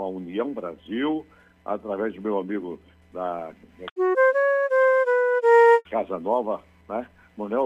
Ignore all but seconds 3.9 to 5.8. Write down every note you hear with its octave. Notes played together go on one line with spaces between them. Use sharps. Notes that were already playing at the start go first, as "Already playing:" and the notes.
F#4
C5
C#5
C5
B4
A#4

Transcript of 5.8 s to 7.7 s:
Casa Nova, né, Manuel